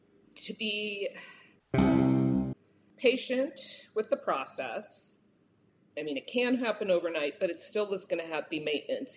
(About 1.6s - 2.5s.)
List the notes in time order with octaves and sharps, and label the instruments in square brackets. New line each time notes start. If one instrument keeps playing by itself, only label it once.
[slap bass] C2 C3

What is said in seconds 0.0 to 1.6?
To be